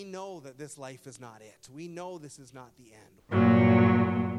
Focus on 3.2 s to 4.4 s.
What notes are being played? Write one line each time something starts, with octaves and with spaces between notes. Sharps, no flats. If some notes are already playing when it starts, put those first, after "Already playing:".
G2 A#2 F#3